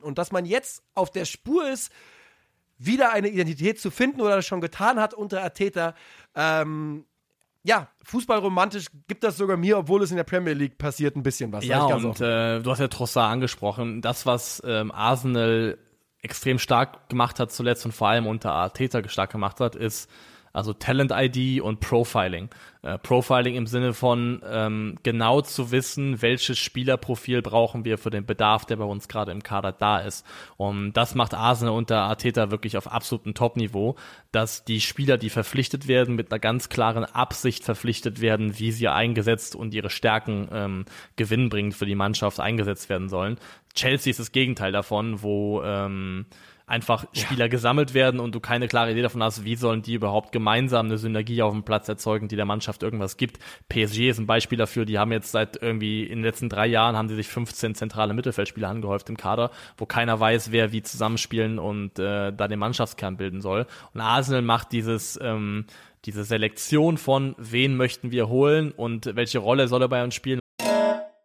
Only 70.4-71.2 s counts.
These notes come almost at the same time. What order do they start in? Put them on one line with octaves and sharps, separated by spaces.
A#3 E4 G#3 D4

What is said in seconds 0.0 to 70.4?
und dass man jetzt auf der Spur ist, wieder eine Identität zu finden oder das schon getan hat unter Arteta. Ähm, ja, fußballromantisch gibt das sogar mir, obwohl es in der Premier League passiert, ein bisschen was. Ja, und äh, du hast ja Trossard angesprochen. Das, was ähm, Arsenal extrem stark gemacht hat zuletzt und vor allem unter Arteta stark gemacht hat, ist also Talent ID und Profiling. Äh, Profiling im Sinne von ähm, genau zu wissen, welches Spielerprofil brauchen wir für den Bedarf, der bei uns gerade im Kader da ist. Und das macht Arsenal unter Arteta wirklich auf absolutem Top-Niveau, dass die Spieler, die verpflichtet werden, mit einer ganz klaren Absicht verpflichtet werden, wie sie eingesetzt und ihre Stärken ähm, gewinnbringend für die Mannschaft eingesetzt werden sollen. Chelsea ist das Gegenteil davon, wo ähm, einfach Spieler ja. gesammelt werden und du keine klare Idee davon hast, wie sollen die überhaupt gemeinsam eine Synergie auf dem Platz erzeugen, die der Mannschaft irgendwas gibt. PSG ist ein Beispiel dafür, die haben jetzt seit irgendwie in den letzten drei Jahren haben sie sich 15 zentrale Mittelfeldspieler angehäuft im Kader, wo keiner weiß, wer wie zusammenspielen und äh, da den Mannschaftskern bilden soll. Und Arsenal macht dieses ähm, diese Selektion von wen möchten wir holen und welche Rolle soll er bei uns spielen